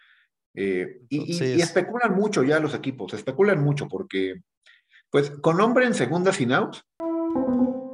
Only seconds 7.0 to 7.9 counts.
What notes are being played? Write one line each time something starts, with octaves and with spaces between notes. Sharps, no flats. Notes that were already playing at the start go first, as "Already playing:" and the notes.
Already playing: E4
C4
B3
C4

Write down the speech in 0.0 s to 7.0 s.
Eh, y, y- y Entonces- especulan mucho ya los equipos, especulan mucho porque, pues, con hombre en segunda sin outs,